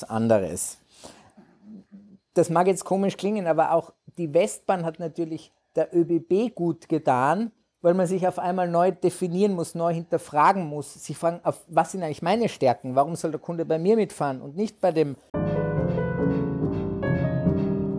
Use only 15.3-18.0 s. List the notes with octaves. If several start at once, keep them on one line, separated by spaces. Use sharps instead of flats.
G#1 G#2 F3 G#3 D5
B4
D2 C3 F3 A3 C5
B4
E2 C#3 F#3 A3 B4
A1 G2 D3 G3
F#1 E2 C3 F3 C#5
D#5
G1 F#2 D#3 G3